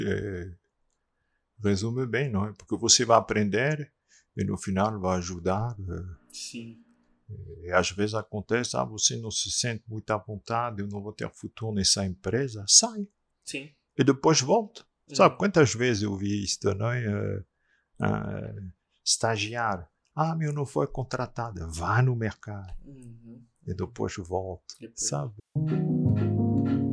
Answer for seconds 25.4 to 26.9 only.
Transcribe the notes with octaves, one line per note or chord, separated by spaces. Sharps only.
D#3
F#3
B3
G#2
F4
A#3
C#3
C#3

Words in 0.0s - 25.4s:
É... Resume bem, não é? Porque você vai aprender e no final vai ajudar. É... Sim. E às vezes acontece, ah, você não se sente muito à vontade, eu não vou ter futuro nessa empresa, sai. Sim. E depois volta. Uhum. Sabe quantas vezes eu vi isso, não é? Uh, uh, estagiário. Ah, meu não foi contratado. Vá no mercado. Uhum e depois volto, depois, sabe?